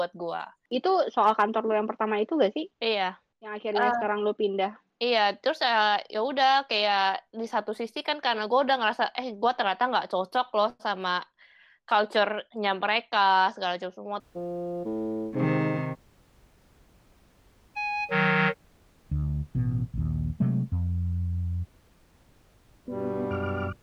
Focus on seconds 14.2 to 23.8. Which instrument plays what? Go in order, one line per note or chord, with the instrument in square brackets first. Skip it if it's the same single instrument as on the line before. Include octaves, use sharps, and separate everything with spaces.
[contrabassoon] F3
A2
[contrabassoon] G#2 [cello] C3 D#3
[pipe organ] G#5
D#3 F#3
[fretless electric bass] D2
A1 B2
A#1 D#2
C3 F#3 G#3 A3
F2
[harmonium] G2 B2 G3 [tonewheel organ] B3
[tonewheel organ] F#2 D6 F6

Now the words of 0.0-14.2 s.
buat gue. Itu soal kantor lo yang pertama itu gak sih? Iya. Yang akhirnya uh, sekarang lo pindah. Iya, terus uh, ya udah kayak di satu sisi kan karena gue udah ngerasa eh gue ternyata nggak cocok loh sama culture-nya mereka segala macam semua.